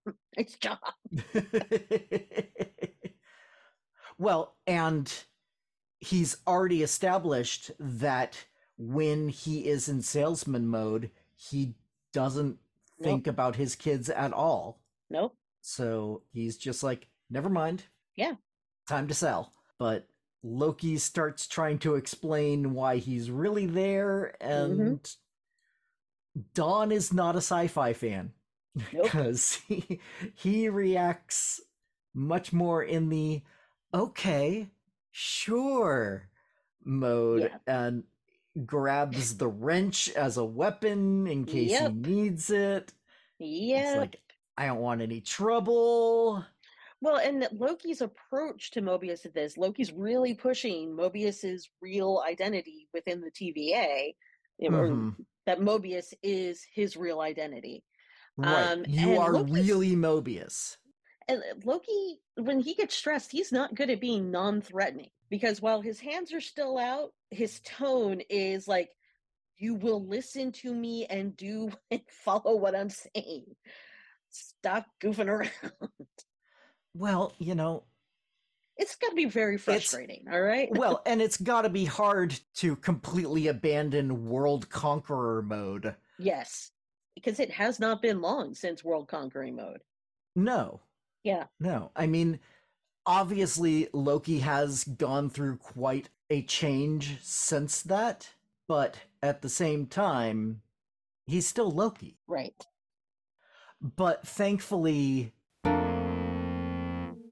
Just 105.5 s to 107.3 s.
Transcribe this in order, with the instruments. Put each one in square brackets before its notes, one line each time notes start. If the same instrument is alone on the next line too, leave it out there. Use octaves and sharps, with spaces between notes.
[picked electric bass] F2 [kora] A3 A#3 D4